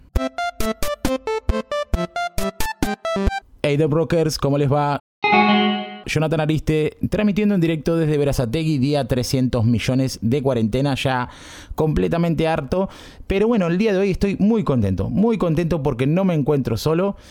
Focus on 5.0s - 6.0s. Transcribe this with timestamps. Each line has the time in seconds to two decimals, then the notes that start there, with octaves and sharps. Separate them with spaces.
5.24 G#4
5.32 G#3 F#4
5.49 G#3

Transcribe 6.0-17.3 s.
Jonathan Ariste, transmitiendo en directo desde Verazategui, día 300 millones de cuarentena, ya completamente harto. Pero bueno, el día de hoy estoy muy contento, muy contento porque no me encuentro solo,